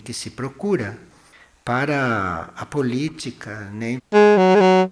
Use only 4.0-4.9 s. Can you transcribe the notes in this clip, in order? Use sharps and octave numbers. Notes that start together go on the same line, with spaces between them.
G#3
F#3
G#3
F#3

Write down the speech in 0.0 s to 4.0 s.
que se procura para a política, nem